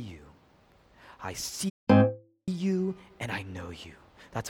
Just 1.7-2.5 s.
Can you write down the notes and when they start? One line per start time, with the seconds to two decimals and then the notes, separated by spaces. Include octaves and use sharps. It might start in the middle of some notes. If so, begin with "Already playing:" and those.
1.89 G#2 C4